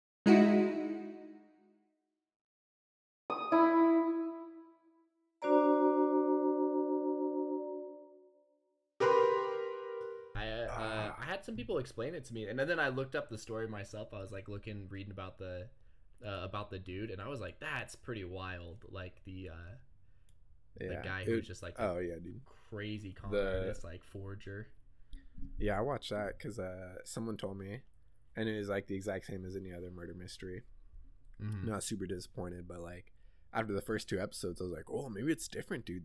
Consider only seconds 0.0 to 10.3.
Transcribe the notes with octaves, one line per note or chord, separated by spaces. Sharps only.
G#3 D#4 E4 F#4
D#6
E4
D4 F#4 C5 D5 A#5
G4 A#4 B4 B5 C6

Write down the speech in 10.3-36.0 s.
I uh, Ah. I had some people explain it to me, and then I looked up the story myself. I was like looking, reading about the uh, about the dude, and I was like, that's pretty wild. Like the uh, Yeah. the guy It- who was just like oh yeah, dude. crazy con The- artist, like forger. Yeah, I watched that because uh, someone told me, and it was like the exact same as any other murder mystery. Mhm. Not super disappointed, but like after the first two episodes, I was like, oh, maybe it's different, dude.